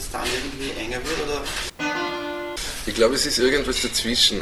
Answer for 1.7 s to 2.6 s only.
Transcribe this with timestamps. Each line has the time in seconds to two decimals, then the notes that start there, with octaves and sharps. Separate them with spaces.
1.79 B3 D4
1.95 D4 F4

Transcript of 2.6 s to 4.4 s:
Ich glaube, es ist irgendwas dazwischen.